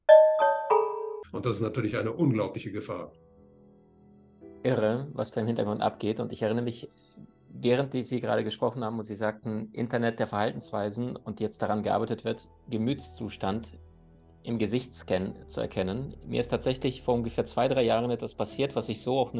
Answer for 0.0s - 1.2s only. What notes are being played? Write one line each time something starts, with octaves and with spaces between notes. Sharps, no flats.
D5 D#5 A5
C#5 A5 D#6
G#4 A4 G5 G#5 A#5 B5